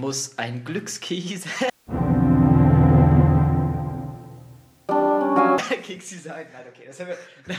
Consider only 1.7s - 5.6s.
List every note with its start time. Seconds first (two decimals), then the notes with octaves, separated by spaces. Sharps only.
1.89 B1 E2 D3 F3 C4
4.89 G3 D4
5.21 C#4
5.36 F#3 F5 G#5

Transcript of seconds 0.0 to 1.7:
muss ein Glückskeks